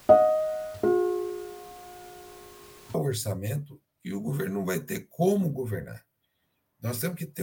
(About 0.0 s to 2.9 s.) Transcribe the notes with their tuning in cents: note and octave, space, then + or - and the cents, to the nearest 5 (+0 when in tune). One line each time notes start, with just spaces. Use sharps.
D#5 +0 F#5 -20
F4 +45 G#4 -10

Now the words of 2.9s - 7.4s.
o orçamento e o governo não vai ter como governar. Nós temos que ter